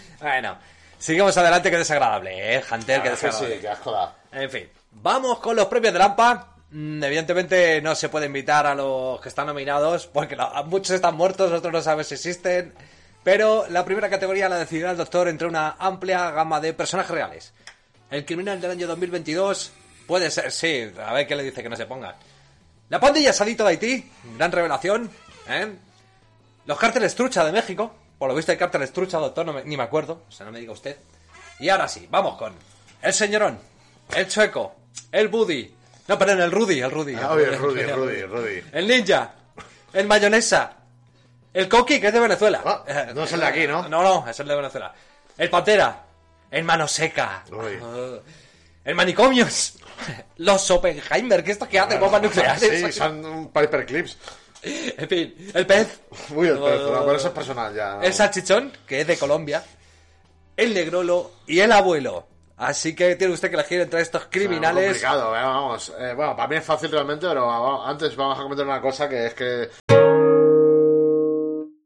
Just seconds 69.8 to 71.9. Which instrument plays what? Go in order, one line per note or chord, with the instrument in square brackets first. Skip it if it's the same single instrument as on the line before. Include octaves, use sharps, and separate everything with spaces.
[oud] D#3 C#4 A#4